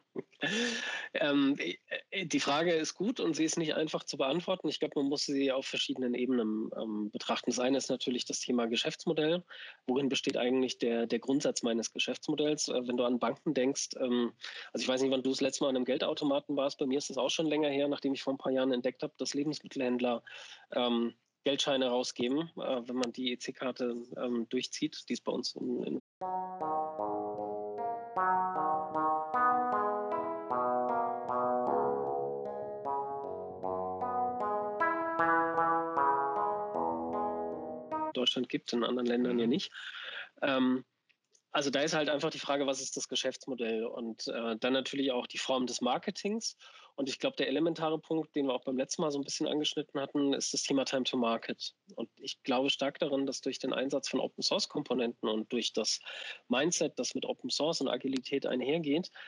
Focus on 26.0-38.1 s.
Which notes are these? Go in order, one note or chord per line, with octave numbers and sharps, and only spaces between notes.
F#3
D#3
G#2
G#2
A#3
F#3
D#3
D#3
B3
G#3
E4
B2
A#3
B2
C#2
C#2
G#3
C#3
F#2
F#2
B3
G#3
E4
E3
E3
C#3
G#3
E2
G#3
D#3
D#4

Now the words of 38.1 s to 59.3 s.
Deutschland gibt, in anderen Ländern mhm. ja nicht. Also da ist halt einfach die Frage, was ist das Geschäftsmodell und äh, dann natürlich auch die Form des Marketings. Und ich glaube, der elementare Punkt, den wir auch beim letzten Mal so ein bisschen angeschnitten hatten, ist das Thema Time to Market. Und ich glaube stark daran, dass durch den Einsatz von Open Source Komponenten und durch das Mindset, das mit Open Source und Agilität einhergeht,